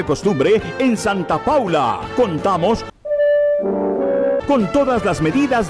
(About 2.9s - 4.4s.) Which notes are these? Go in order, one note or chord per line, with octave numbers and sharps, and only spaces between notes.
D5
G3 A3 A#3 D4 F#4 G4
C#3 C4 C#4 B4 C#5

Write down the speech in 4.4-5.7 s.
con todas las medidas